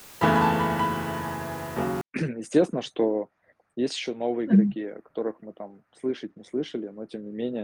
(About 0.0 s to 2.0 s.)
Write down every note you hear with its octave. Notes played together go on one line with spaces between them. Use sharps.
F#1 E2 C#3 E3 A3 B5
B5
A5
B5
B5
D#2 C#3 F#3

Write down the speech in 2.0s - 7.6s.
Естественно, что есть еще новые игроки, о которых мы там слышать не слышали, но тем не менее